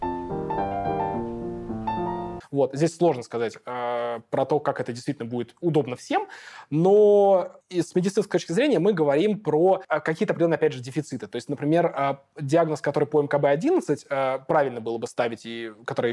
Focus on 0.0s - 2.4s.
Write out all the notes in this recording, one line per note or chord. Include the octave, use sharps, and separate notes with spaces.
F2 A5
D#3 G3
A5
G2 G5
F5
D#3 G3 G5
A5
A#2
F3
A2
A5
F3
A#5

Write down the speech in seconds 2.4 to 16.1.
Вот. Здесь сложно сказать э, про то, как это действительно будет удобно всем, но с медицинской точки зрения мы говорим про э, какие-то определенные, опять же, дефициты. То есть, например, э, диагноз, который по МКБ-11 э, правильно было бы ставить, и которая